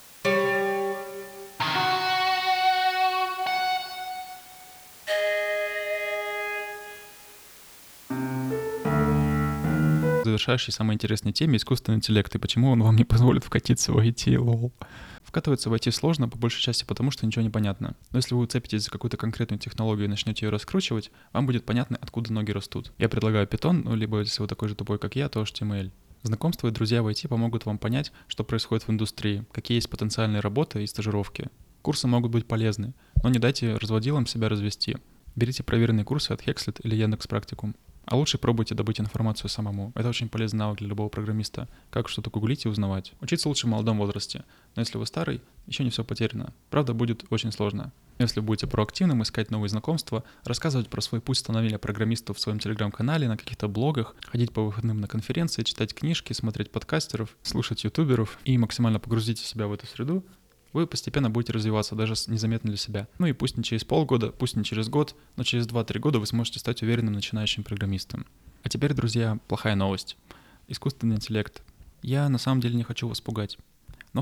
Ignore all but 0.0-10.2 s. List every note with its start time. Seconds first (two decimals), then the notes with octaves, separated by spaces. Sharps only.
0.25 G3 C#5
1.60 C3 D#3
1.75 F#4
3.47 F#5
5.08 G#4 D#5
8.10 C3
8.50 A4
8.85 D2
9.64 D#2
10.02 B4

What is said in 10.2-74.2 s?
завершающей самой интересной теме— искусственный интеллект, и почему он вам не позволит вкатиться в IT, лол. Вкатываться в IT сложно, по большей части потому, что ничего не понятно. Но если вы уцепитесь за какую-то конкретную технологию и начнете ее раскручивать, вам будет понятно, откуда ноги растут. Я предлагаю Python, ну, либо если вы такой же тупой, как я, то HTML. Знакомство и друзья в IT помогут вам понять, что происходит в индустрии, какие есть потенциальные работы и стажировки. Курсы могут быть полезны, но не дайте разводилам себя развести. Берите проверенные курсы от Hexlet или Яндекс Практикум. А лучше пробуйте добыть информацию самому. Это очень полезный навык для любого программиста. Как что-то гуглить и узнавать. Учиться лучше в молодом возрасте. Но если вы старый, еще не все потеряно. Правда, будет очень сложно. Если будете проактивным, искать новые знакомства, рассказывать про свой путь становления программиста в своем телеграм-канале, на каких-то блогах, ходить по выходным на конференции, читать книжки, смотреть подкастеров, слушать ютуберов и максимально погрузить себя в эту среду, вы постепенно будете развиваться, даже незаметно для себя. Ну и пусть не через полгода, пусть не через год, но через 2-3 года вы сможете стать уверенным начинающим программистом. А теперь, друзья, плохая новость. Искусственный интеллект. Я на самом деле не хочу вас пугать но